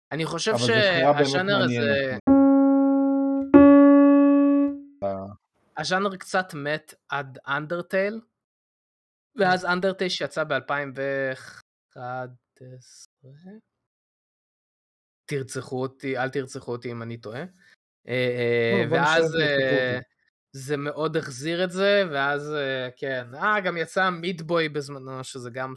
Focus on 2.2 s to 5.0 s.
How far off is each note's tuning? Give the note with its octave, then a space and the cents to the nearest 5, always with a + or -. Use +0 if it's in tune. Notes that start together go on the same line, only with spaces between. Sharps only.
C#4 -20
C#4 +35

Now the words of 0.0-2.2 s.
אני חושב שהז'אנר הזה, מעניינת.